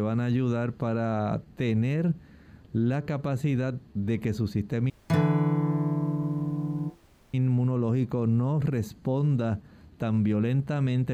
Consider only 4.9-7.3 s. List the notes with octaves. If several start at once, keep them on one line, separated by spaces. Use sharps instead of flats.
D3 E3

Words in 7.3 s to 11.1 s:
inmunológico no responda tan violentamente,